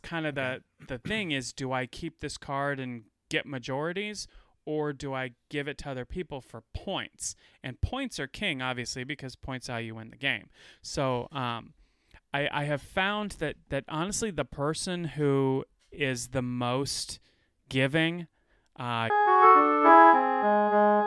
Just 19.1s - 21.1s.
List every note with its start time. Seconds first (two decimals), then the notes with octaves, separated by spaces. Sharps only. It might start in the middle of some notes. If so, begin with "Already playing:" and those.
Already playing: G#4
19.27 F#4
19.42 A4
19.55 D4
19.84 E4 G#4
20.13 C4
20.42 G#3
20.71 G#3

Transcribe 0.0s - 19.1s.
kind of the the thing is do I keep this card and get majorities or do I give it to other people for points? And points are king obviously because points how you win the game. So um I I have found that that honestly the person who is the most giving uh,